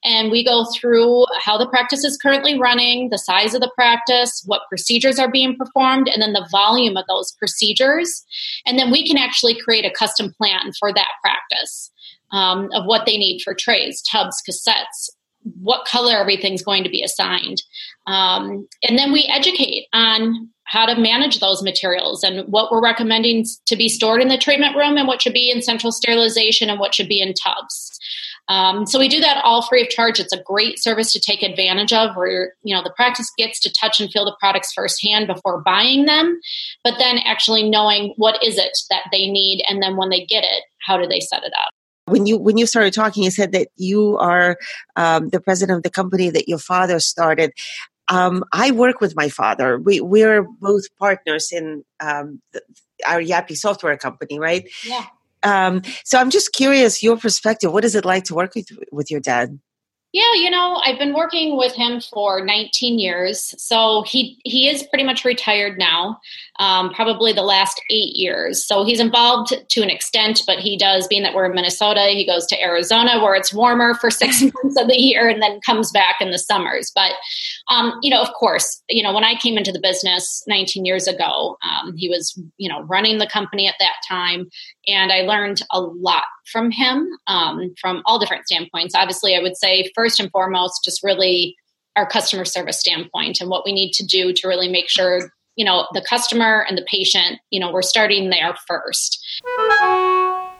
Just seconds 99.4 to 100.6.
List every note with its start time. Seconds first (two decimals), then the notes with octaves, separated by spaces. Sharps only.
99.46 B4
99.58 A4
99.70 G#5
99.81 F#4